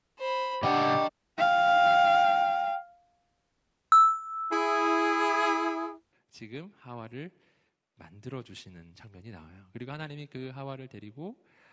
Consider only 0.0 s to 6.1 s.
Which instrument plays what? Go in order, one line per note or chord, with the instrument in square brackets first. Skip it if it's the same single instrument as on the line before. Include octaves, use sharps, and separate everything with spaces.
[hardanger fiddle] C5 B5
[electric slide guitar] A2 C#3 F#5 [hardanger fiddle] D4 [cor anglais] G4 [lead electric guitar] D#5 G5
[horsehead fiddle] F5 [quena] G5
[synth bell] E6
[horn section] E4 G#4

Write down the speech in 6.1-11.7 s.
지금 하와를 만들어 주시는 장면이 나와요. 그리고 하나님이 그 하와를 데리고